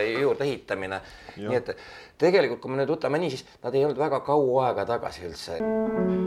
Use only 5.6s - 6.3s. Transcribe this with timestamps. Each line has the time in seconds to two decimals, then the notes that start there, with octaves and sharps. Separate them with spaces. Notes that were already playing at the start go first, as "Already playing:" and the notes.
Already playing: A3
5.86 A3
5.96 F#3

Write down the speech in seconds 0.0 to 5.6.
juurde ehitamine. nii et tegelikult, kui me nüüd võtame nii, siis nad ei olnud väga kaua aega tagasi üldse